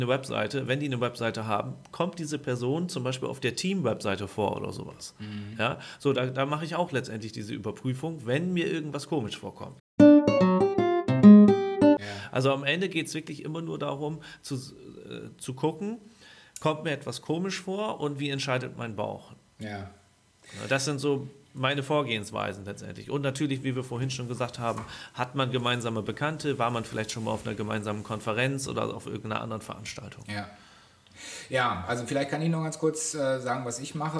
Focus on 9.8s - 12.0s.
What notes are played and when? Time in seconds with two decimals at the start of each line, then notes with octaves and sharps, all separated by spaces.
10.00 D4
10.27 C#5
10.41 F#3
10.60 G4
10.78 F4
11.08 C3
11.23 G#3
11.48 G4
11.81 D4